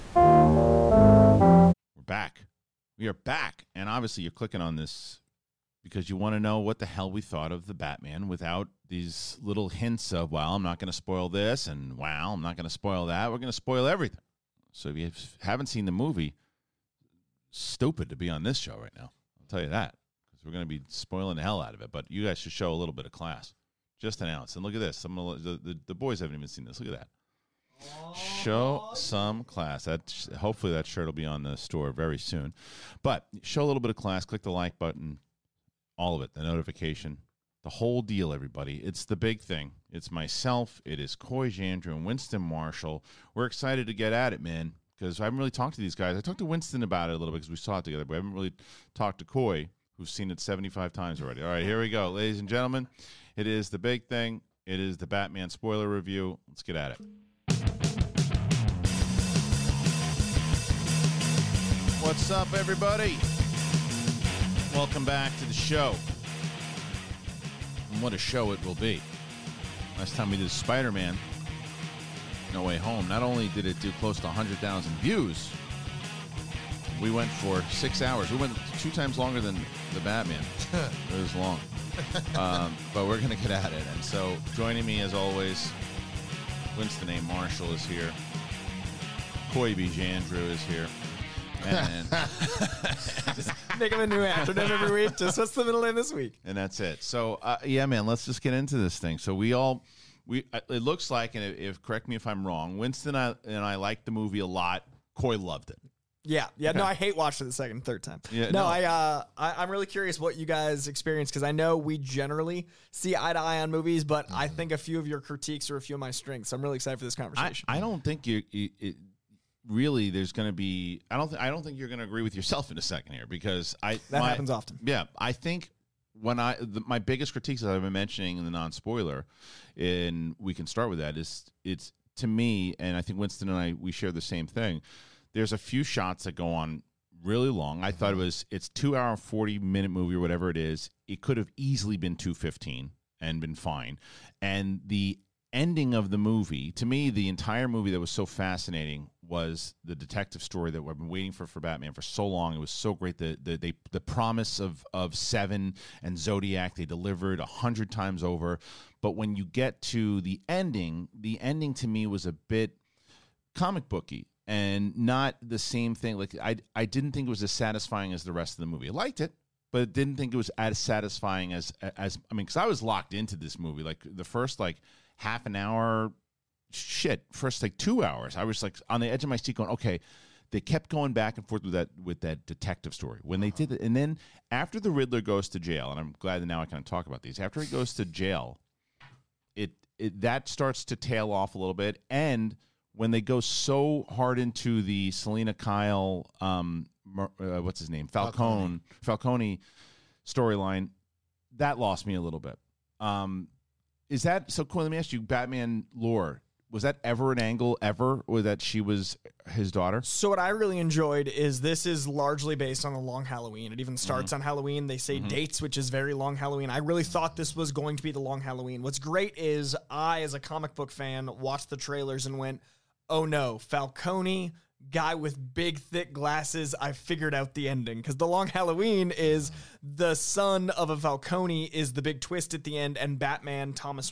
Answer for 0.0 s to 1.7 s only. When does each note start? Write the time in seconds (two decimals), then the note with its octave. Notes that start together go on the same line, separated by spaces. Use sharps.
0.16 D#2 F4
0.56 A#2
0.91 G#1 A3
1.40 F2 G3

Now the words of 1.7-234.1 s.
we're back. We are back, and obviously you're clicking on this because you want to know what the hell we thought of the Batman without these little hints of, well, I'm not going to spoil this, and wow, I'm not going to spoil that. We're going to spoil everything. So if you haven't seen the movie, stupid to be on this show right now. I'll tell you that because we're going to be spoiling the hell out of it. But you guys should show a little bit of class. Just an ounce. And look at this. Some of the, the, the boys haven't even seen this. Look at that. Show some class. That hopefully that shirt will be on the store very soon. But show a little bit of class. Click the like button. All of it. The notification. The whole deal, everybody. It's the big thing. It's myself. It is Coy Jandreau and Winston Marshall. We're excited to get at it, man. Because I haven't really talked to these guys. I talked to Winston about it a little bit because we saw it together, but I haven't really talked to Coy, who's seen it 75 times already. All right, here we go. Ladies and gentlemen, it is the big thing. It is the Batman spoiler review. Let's get at it. What's up, everybody? Welcome back to the show. And what a show it will be. Last time we did Spider Man, No Way Home, not only did it do close to 100,000 views, we went for six hours. We went two times longer than the Batman. it was long. Um, but we're going to get at it. And so joining me, as always, Winston A. Marshall is here. Coy B. Jandreau is here. And Make him a new acronym every week. Just what's the middle name this week? and that's it. So uh, yeah, man, let's just get into this thing. So we all we uh, it looks like, and if correct me if I'm wrong, Winston and I, and I liked the movie a lot. Coy loved it. Yeah, yeah. No, I hate watching it the second, third time. Yeah, no, no. I, uh, I, I'm really curious what you guys experience because I know we generally see eye to eye on movies, but I think a few of your critiques are a few of my strengths. I'm really excited for this I, conversation. I don't think you. you it, Really, there's going to be. I don't. Th- I don't think you're going to agree with yourself in a second here because I. That my- happens often. Yeah, I think when I the, my biggest critiques that I've been mentioning in the non spoiler, and we can start with that is it's to me, and I think Winston and I we share the same thing. There's a few shots that go on really long. I thought it was it's two hour forty minute movie or whatever it is. It could have easily been two fifteen and been fine. And the ending of the movie, to me, the entire movie that was so fascinating was the detective story that I've been waiting for for Batman for so long. It was so great. The the they, the promise of of Seven and Zodiac they delivered a hundred times over. But when you get to the ending, the ending to me was a bit comic booky and not the same thing. Like I I didn't think it was as satisfying as the rest of the movie. I liked it, but didn't think it was as satisfying as as I mean, because I was locked into this movie. Like the first like half an hour, shit, first like two hours, I was like on the edge of my seat going, okay. They kept going back and forth with that with that detective story. When they did it, and then after the Riddler goes to jail, and I'm glad that now I can talk about these. After he goes to jail, it, it that starts to tail off a little bit, and when they go so hard into the Selina Kyle, um, uh, what's his name, Falcone, Falcone storyline, that lost me a little bit. Um, is that so? Cool. Let me ask you, Batman lore. Was that ever an angle ever, or that she was his daughter? So what I really enjoyed is this is largely based on a long Halloween. It even starts mm-hmm. on Halloween. They say mm-hmm. dates, which is very long Halloween. I really thought this was going to be the long Halloween. What's great is I, as a comic book fan, watched the trailers and went, "Oh no, Falcone." Guy with big, thick glasses. I figured out the ending because the long Halloween is the son of a Falcone is the big twist at the end, and Batman, Thomas